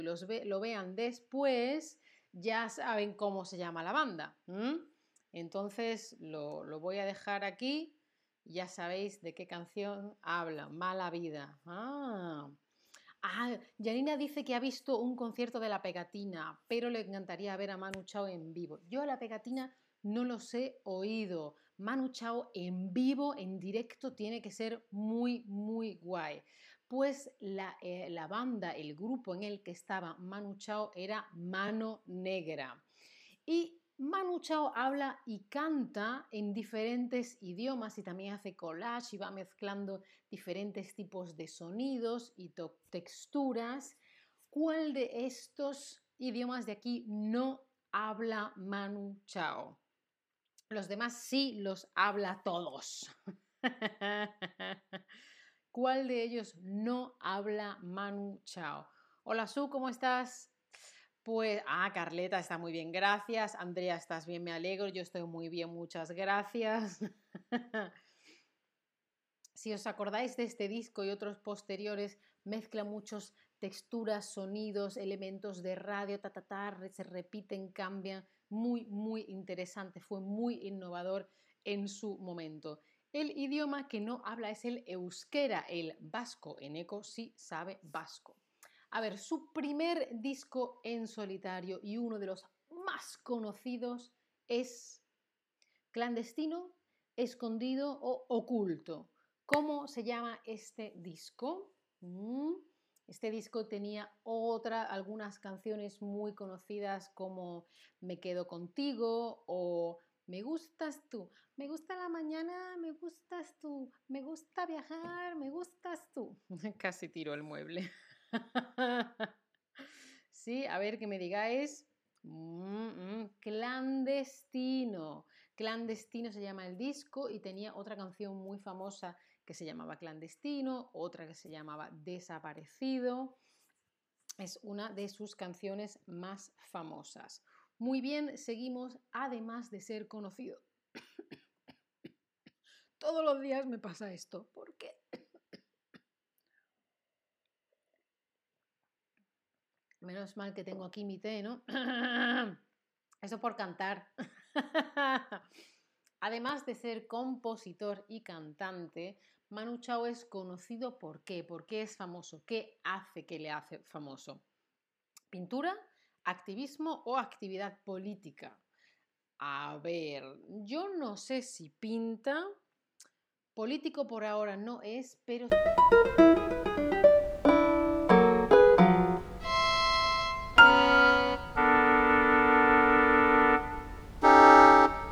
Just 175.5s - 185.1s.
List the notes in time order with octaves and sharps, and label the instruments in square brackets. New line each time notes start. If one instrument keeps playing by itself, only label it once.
[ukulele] D#5
E5
B5
A#4
C5
E4
G#4
B4
G#4
D4
G4
D5
[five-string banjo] D4 E4
F#3 A#3 A4
G#4 B4
F3 F#3
[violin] E5 C6
[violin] B3 C#4 [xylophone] A#5 [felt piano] F6
[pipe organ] B3 D4 A4 A#4
[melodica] C#4 D#4 G4 A4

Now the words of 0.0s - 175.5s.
los lo vean después, ya saben cómo se llama la banda. Entonces lo, lo voy a dejar aquí ya sabéis de qué canción habla, Mala Vida. Ah. ah, Janina dice que ha visto un concierto de La Pegatina, pero le encantaría ver a Manu Chao en vivo. Yo a La Pegatina no los he oído. Manu Chao en vivo, en directo, tiene que ser muy, muy guay. Pues la, eh, la banda, el grupo en el que estaba Manu Chao era Mano Negra. Y Manu Chao habla y canta en diferentes idiomas y también hace collage y va mezclando diferentes tipos de sonidos y texturas. ¿Cuál de estos idiomas de aquí no habla Manu Chao? Los demás sí los habla todos. ¿Cuál de ellos no habla Manu Chao? Hola Su, ¿cómo estás? Pues, ah, Carleta está muy bien, gracias. Andrea, estás bien, me alegro. Yo estoy muy bien, muchas gracias. si os acordáis de este disco y otros posteriores, mezcla muchos texturas, sonidos, elementos de radio, ta, ta, ta, se repiten, cambian. Muy, muy interesante, fue muy innovador en su momento. El idioma que no habla es el euskera, el vasco. En eco sí sabe vasco. A ver, su primer disco en solitario y uno de los más conocidos es Clandestino, Escondido o Oculto. ¿Cómo se llama este disco? Mm, este disco tenía otra, algunas canciones muy conocidas como Me quedo contigo o Me gustas tú, me gusta la mañana, me gustas tú, me gusta viajar, me gustas tú. Casi tiro el mueble. sí, a ver que me digáis. Mm, mm, clandestino. Clandestino se llama el disco y tenía otra canción muy famosa que se llamaba Clandestino, otra que se llamaba Desaparecido. Es una de sus canciones más famosas. Muy bien, seguimos, además de ser conocido. Todos los días me pasa esto. ¿Por qué? Menos mal que tengo aquí mi té, ¿no? Eso por cantar. Además de ser compositor y cantante, Manu Chao es conocido por qué, por qué es famoso, qué hace que le hace famoso. Pintura, activismo o actividad política. A ver, yo no sé si pinta, político por ahora no es, pero